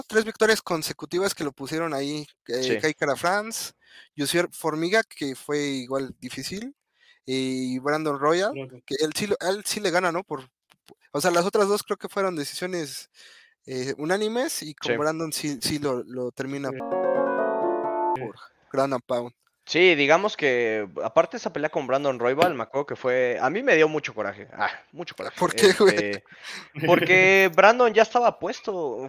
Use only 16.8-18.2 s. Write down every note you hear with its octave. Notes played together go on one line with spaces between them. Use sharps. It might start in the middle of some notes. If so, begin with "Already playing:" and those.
Already playing: A#3 C#4
F#3 C#5
C5
A#3 C#4 C5
B4
A3 D#5
D4 F4
A3 A4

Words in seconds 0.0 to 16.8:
Tres victorias consecutivas que lo pusieron ahí. Eh, Sí. Kai France, Yusier Formiga, que fue igual difícil, y Brandon Royal, que él sí, él sí le gana, ¿no? Por, o sea, las otras dos creo que fueron decisiones eh, unánimes y con Sí. Brandon sí, sí lo, lo termina Sí.